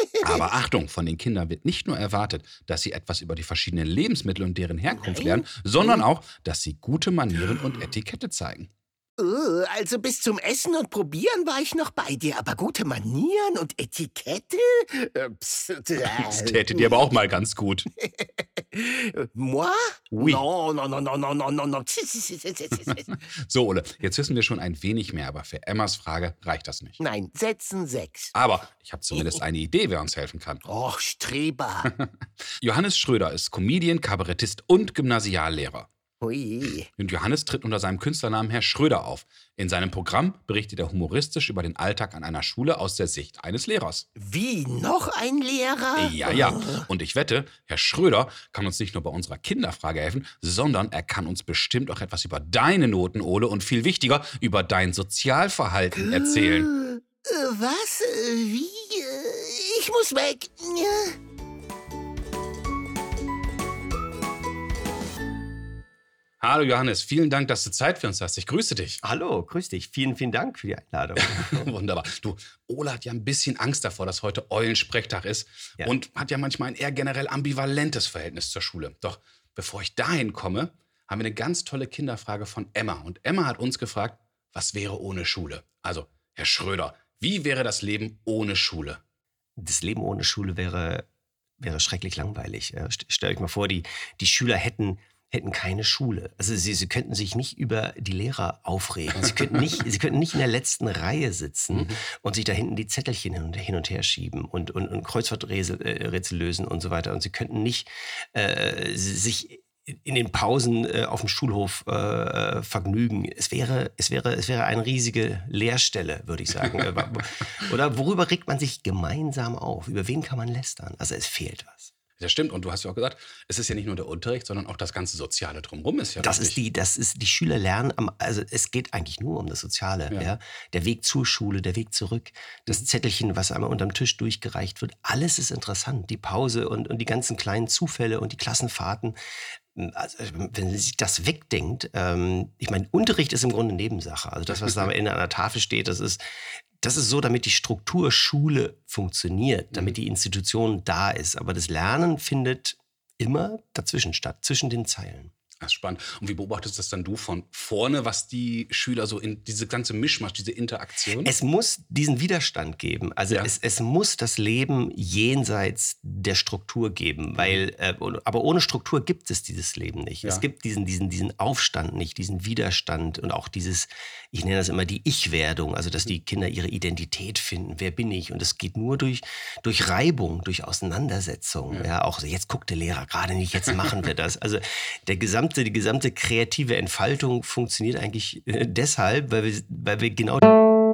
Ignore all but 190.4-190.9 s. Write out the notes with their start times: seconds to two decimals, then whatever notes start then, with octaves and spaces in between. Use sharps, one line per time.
190.42 A3